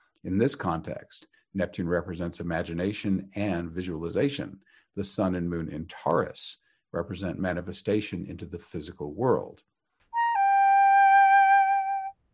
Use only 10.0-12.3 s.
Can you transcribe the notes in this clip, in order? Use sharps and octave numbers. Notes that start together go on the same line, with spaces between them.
A#5
G5